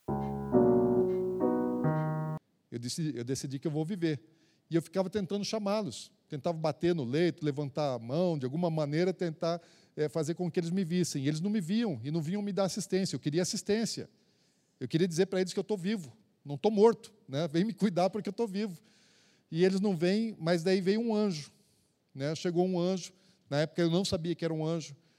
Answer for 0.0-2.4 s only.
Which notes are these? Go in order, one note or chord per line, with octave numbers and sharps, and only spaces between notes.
C#2
B2 F#3 A#3 D4
F#3
B3 D#4 F#4
D#3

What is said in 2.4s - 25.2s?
Eu decidi, eu decidi que eu vou viver. E eu ficava tentando chamá-los, tentava bater no leito, levantar a mão, de alguma maneira tentar é, fazer com que eles me vissem. E eles não me viam e não vinham me dar assistência. Eu queria assistência. Eu queria dizer para eles que eu estou vivo, não estou morto, né? Vem me cuidar porque eu estou vivo. E eles não vêm, mas daí veio um anjo, né? Chegou um anjo. Na época eu não sabia que era um anjo,